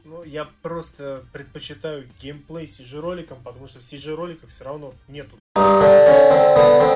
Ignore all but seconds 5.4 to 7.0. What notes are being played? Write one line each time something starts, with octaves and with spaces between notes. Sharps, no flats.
G2 D#4
D3 D4
D3 C#4
D3 C4
D3 B3
D3 C4